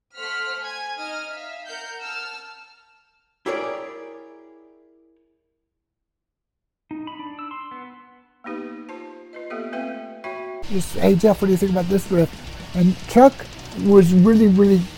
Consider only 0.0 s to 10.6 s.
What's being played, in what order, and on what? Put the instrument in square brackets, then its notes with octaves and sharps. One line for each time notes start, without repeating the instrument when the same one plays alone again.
[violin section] A3 C5 F#5 F6 B6
G#5 G#6
D#4 D#6 F6
E5 F5
A#4 F#5 F6 G6
A5 E6 F6
[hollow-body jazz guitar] E4 G4 G#4 A#4 C#5 D5
[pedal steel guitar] D#4
B5
D4
E6
C6
B3
[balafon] A#3 B3 D#4 G4 B4
F4 C5 A5
F4 B4 D#5
A#3 B3 G4 A4 E5
A3 C4 B4 E5 F5 G5
F#4 C#5 E5 G5 B5